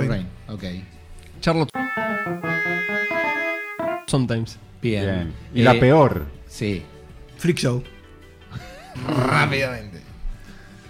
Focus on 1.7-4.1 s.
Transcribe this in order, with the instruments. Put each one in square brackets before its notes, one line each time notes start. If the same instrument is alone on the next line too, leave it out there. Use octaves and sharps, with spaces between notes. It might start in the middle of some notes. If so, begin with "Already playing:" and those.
[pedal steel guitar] C4 [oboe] A4
[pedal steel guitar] A3
G#3
F3
[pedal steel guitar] E3 [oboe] G#4
[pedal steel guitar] F3
G#3
E4
D4
E4
E4
F4